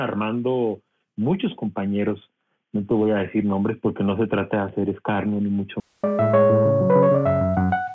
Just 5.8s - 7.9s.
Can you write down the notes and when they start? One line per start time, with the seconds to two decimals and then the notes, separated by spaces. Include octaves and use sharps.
6.03 G#3 D5
6.19 A2 E5
6.34 G#3 C#5
6.50 A2
6.65 C#3
6.81 F#3
6.90 B4
6.95 C#3
7.03 C#5
7.11 C#3 D5
7.26 F#2 E5
7.41 F#2
7.57 F#2 F#5
7.72 F#5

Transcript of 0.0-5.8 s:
armando muchos compañeros. No te voy a decir nombres porque no se trata de hacer escarnio ni mucho